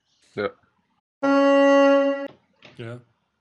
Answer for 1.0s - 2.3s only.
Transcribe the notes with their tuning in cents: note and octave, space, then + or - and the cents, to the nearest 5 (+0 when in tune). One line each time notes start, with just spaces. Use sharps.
C#4 +5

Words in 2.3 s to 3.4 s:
Ja.